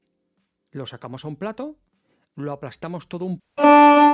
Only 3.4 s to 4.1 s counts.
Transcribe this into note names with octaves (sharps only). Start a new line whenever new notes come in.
D4